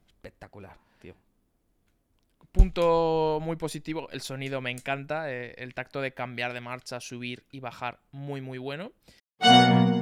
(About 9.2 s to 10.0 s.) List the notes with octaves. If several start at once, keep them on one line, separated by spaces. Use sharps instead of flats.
B2 F#3 A#3 F#5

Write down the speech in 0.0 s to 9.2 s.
espectacular. Punto muy positivo, el sonido me encanta. eh, el tacto de cambiar de marcha, subir y bajar, muy, muy bueno.